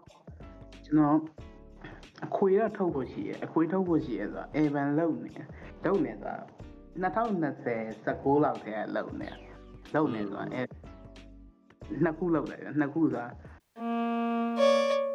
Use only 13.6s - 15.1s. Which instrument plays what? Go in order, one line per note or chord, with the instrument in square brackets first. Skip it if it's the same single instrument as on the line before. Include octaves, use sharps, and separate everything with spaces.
[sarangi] A#3
[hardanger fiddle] C#5 D5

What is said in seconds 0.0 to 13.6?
ကျွန်တော် အခွေရထုတ်ဖို့ရှိရအခွေထုတ်ဖို့ရှိရဆိုတာ Evan လုံနေ လုံနေဆိုတာ 2020 19လောက်တည်းကလုံနေ လုံနေဆိုတာအဲနှစ်ခုလုံလိုက်တယ်နှစ်ခုဆိုတာ